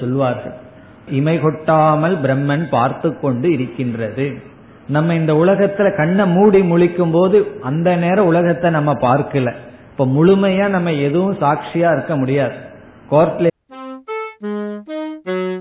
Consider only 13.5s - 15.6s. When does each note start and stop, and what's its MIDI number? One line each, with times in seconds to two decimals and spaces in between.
13.72 13.95 60
14.08 14.30 69
14.42 14.78 56
14.88 15.13 63
15.27 15.56 54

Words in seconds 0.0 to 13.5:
சொல்வார்கள். இமை கொட்டாமல் பிரம்மன் பார்த்து கொண்டு இருக்கின்றது. நம்ம இந்த உலகத்துல கண்ணை மூடி முழிக்கும் போது அந்த நேரம் உலகத்தை நம்ம பார்க்கல. இப்ப முழுமையா நம்ம எதுவும் சாட்சியா இருக்க முடியாது. கோர்ட்ல